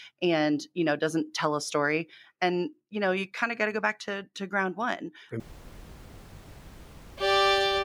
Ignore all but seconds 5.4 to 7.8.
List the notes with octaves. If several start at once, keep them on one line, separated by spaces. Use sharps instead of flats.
G4 D5